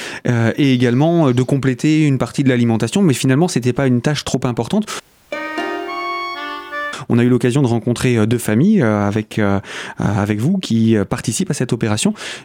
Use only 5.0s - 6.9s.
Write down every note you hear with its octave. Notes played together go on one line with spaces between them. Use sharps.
D#4 D5
F4 G4
C#6
D4
D5